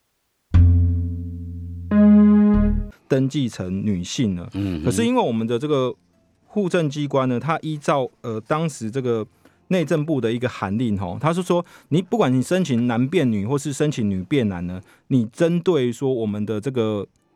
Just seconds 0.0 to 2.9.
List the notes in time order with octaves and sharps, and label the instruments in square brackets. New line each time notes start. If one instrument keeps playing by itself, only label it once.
[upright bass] F2 B3
[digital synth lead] G#3
[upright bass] D#1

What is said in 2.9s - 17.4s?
登记成女性了。嗯，可是因为我们的这个户政机关呢，它依照呃当时这个内政部的一个函令吼，他是说你不管你申请男变女或是申请女变男呢，你针对说我们的这个